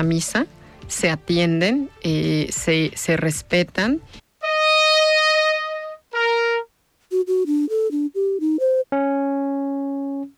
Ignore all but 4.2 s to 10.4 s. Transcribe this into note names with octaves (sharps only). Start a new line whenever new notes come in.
D#5
A#4
F#4
F#4
D4
A4
D4
G4
D#4
C5
C#4